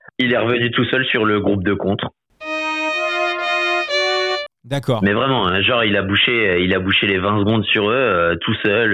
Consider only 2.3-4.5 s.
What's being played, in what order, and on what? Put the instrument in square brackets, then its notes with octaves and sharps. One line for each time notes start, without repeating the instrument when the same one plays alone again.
[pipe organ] D#4 [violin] D#5
[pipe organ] F4
[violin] D#5
[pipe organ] F#4 [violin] D5